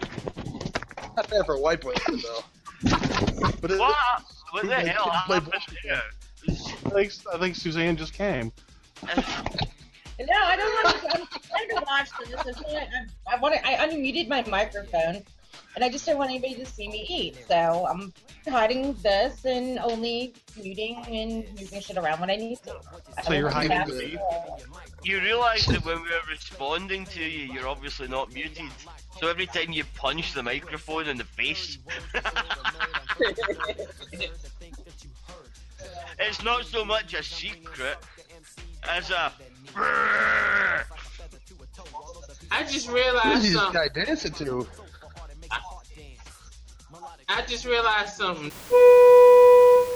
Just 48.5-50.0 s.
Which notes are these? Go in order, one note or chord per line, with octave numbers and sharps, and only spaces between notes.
B4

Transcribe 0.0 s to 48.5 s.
Not bad for a white boy, though. But it, What? What the Like, hell couldn't play happened I think, I think Suzanne just came. No, I don't want to. I'm trying to watch this. I, feel like I, I want to. I unmuted my microphone, and I just don't want anybody to see me eat. So I'm hiding this and only muting and moving shit around when I need to. I So you're hiding that. the You realise that when we're responding to you, you're obviously not muted. So every time you punch the microphone in the face, it's not so much a secret as a. I just Who's realized this something. guy dancing to? I just realized something.